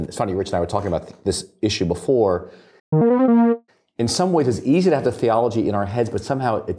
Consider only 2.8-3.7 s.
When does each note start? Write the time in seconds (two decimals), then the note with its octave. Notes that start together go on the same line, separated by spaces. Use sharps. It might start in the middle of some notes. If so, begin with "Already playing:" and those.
2.92 D#3
3.01 A#3
3.10 B3
3.19 C4
3.28 A#3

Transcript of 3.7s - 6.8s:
In some ways, it's easy to have the theology in our heads, but somehow it